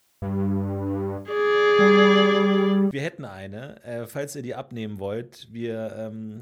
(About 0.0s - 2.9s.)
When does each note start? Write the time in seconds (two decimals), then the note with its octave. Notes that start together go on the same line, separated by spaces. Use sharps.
0.22 G2
1.31 G#4 D5
1.79 G3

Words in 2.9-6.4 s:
wir hätten eine. Äh, falls ihr die abnehmen wollt, wir ähm,